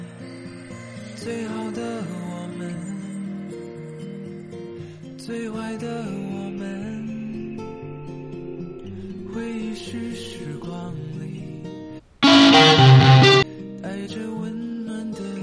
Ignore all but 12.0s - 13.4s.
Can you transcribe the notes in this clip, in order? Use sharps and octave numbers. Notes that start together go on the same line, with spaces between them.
C#4 E4
A#4 G5
C3
D2 C3
G4